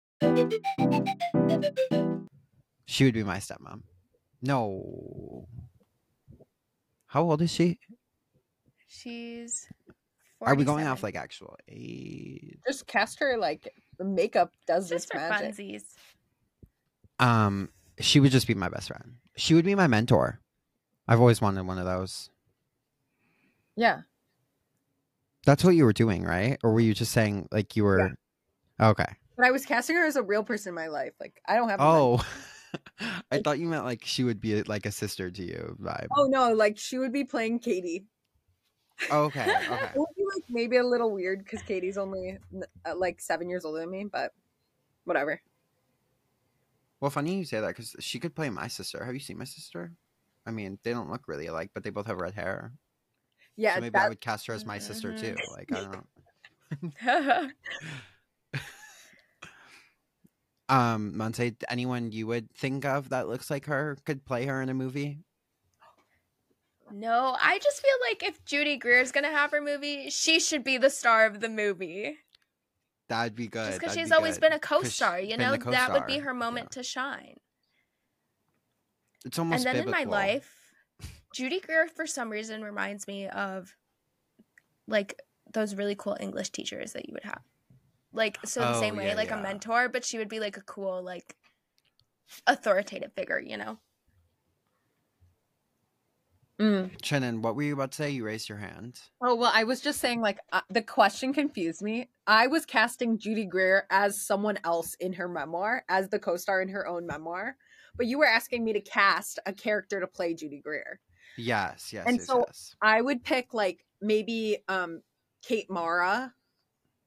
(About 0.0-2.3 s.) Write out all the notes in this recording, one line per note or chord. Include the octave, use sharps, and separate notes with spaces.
E3 B3 E4 G4 D5
B4
A4
G5
C3 E3 G3 B3 D4 G5
A5
G5
F5
C3 E3 G3 B3 D4
E5
D5
C5
E3 G3 B3 D5